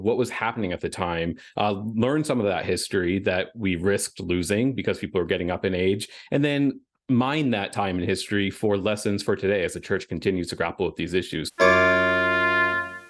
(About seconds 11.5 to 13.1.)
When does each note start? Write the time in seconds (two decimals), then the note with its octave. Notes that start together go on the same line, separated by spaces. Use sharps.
11.60 F#2 F4 C#5 D6